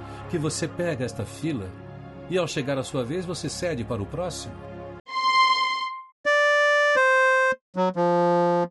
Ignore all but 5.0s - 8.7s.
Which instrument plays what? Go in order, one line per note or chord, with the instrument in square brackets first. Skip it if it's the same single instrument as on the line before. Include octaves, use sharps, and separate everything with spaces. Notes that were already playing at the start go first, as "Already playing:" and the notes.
[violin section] C6
[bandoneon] D5
C5
F#3
F3